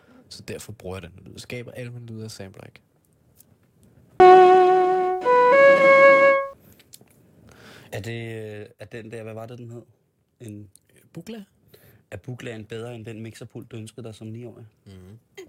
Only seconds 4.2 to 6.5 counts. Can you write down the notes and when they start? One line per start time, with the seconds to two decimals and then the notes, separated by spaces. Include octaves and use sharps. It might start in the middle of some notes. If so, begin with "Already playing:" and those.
Already playing: F#4
5.24 B4
5.53 C#5
5.81 C#5